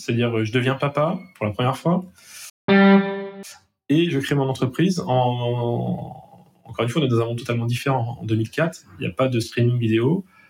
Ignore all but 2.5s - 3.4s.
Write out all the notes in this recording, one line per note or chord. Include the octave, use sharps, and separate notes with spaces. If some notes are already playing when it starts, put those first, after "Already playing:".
G3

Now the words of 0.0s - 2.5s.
C'est-à-dire, je deviens papa pour la première fois